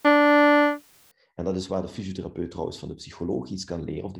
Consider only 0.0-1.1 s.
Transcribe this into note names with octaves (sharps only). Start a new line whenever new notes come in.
D4